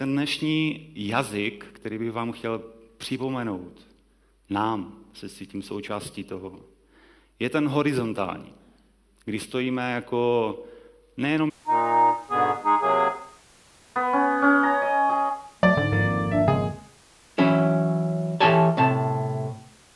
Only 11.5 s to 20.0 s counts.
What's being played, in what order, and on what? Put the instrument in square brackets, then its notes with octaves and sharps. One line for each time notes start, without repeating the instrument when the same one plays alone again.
[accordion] A#2 D#4
G#2 B2 D3 B3 G#4
G#3 D#4 G#4
C3 F#3 A#3 G#4
[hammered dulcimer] B3
C#4
C#4
A#5
D#5
G#4
[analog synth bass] F#3 [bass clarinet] A3 [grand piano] D5
[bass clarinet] G#2 [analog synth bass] D3
[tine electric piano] G#1 F2 A#3
[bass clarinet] G#2
[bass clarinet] D4 [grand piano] E5
[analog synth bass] C#3 [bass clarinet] G#3 [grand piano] G#4
[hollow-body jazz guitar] E3 F#3 C#4 E4
E3 G4 A4 C#5 G#5 A5
A2 C3 A5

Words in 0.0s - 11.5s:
ten dnešní jazyk, který bych vám chtěl připomenout, nám se cítím součástí toho, je ten horizontální, kdy stojíme jako nejenom